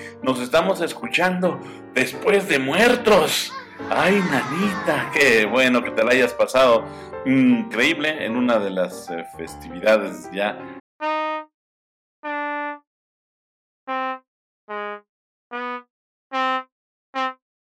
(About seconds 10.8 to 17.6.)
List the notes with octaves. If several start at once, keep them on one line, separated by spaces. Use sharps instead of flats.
D#4
D4
C4
G#3
B3
C4
C4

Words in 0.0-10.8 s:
nos estamos escuchando después de muertos. Ay, nanita, qué bueno que te la hayas pasado increíble en una de las eh, festividades ya